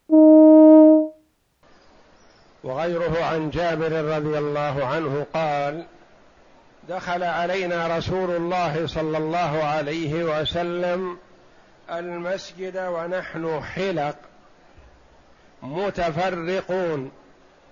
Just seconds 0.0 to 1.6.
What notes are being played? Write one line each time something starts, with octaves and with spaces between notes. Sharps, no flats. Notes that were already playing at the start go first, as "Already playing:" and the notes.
D#4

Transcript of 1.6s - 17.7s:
وغيره عن جابر رضي الله عنه قال دخل علينا رسول الله صلى الله عليه وسلم المسجد ونحن حلق متفرقون.